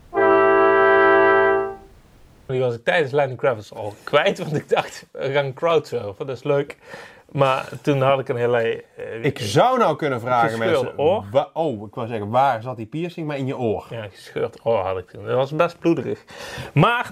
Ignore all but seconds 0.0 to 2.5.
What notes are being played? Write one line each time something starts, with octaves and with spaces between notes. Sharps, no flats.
A2 E4 G4 A4